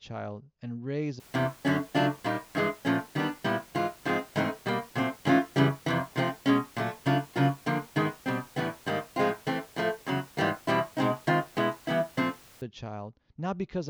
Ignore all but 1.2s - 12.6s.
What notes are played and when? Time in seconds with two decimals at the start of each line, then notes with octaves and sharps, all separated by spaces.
1.34 E2 C3 E3
1.65 F#2 D3 F#3 A3 C#4
1.95 C#3 F#3 A3 D4 F4
2.24 A#2 G3 A#3 D#4
2.55 G2 E3 G#3
2.85 A#2 F3 A3 C#4
3.15 D#3 G3 B3 D4
3.44 A#2 G3 B3 E4
3.75 G#2 E3 G#3 F4
4.05 G#2 F3 G#3 C4
4.36 G#2 E3 A3 C4 D#4
4.66 B2 G3 A#3
4.95 A#2 F#3 A3 C4
5.25 G#2 E3 A3 C#4 F4
5.56 F#2 C#3 E3 G3
5.86 F2 C3 E3
6.16 C3 F3 A3 C4
6.46 B2 G#3 C#4
6.76 A#2 F#3 A3
7.06 C#3 F#3 A3 D4 F4
7.36 C#3 F#3 A#3 D4 F4
7.66 D3 F3 A#3
7.96 G#2 D#3 G#3 B3
8.26 B2 G3 C4
8.56 A2 E3 G3 B3
8.86 G#2 D#3 G3 A#3
9.16 A2 F3 G#3 C4 F4
9.47 E3 A3 C4
9.76 A2 F3 A3
10.06 E2 C#3 F#3
10.37 G#2 E3 G3 A#3
10.67 E2 B2 G3 C4 E4
10.97 B2 G#3 C4 D#4
11.27 D#3 G#3 C4 F4
11.57 B2 G#3 B3 E4
11.87 E3 G3 B3 E4
12.17 A#2 F3 A3 C4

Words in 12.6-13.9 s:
a child, not because